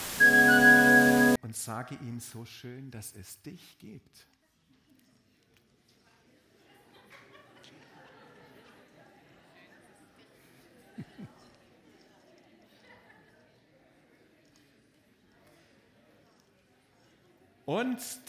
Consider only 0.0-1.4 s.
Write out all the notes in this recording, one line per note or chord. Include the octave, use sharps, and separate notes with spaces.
C#3 G#3 B3 G#6
G#6
F#6
G#6